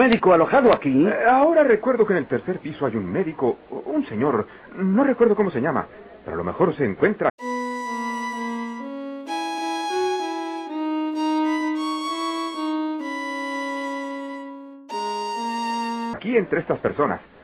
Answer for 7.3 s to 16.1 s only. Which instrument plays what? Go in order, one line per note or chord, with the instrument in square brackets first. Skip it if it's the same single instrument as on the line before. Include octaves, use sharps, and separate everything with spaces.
[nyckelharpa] B3 [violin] B5
[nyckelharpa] A#3
A#3
C#4
[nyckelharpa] E4 [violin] G#5
[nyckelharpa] E4
F#4
E4
D#4
[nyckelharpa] D#4 [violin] A#5
[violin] B5
[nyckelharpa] D#4
[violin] C#6
[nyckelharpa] E4
D#4
[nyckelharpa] C#4 [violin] B5
[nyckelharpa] G#3 [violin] A#5
[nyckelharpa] A#3